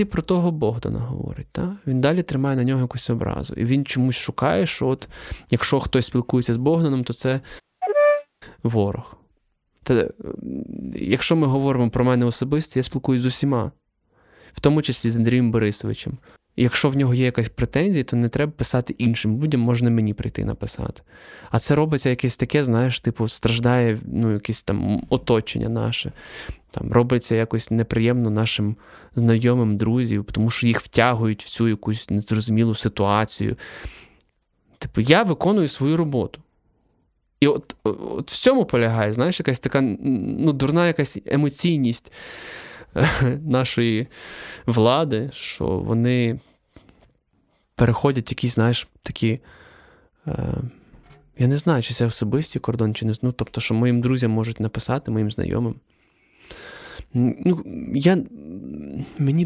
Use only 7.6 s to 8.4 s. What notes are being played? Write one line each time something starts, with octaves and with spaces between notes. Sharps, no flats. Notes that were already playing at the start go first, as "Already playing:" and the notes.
F#5
G#4
D5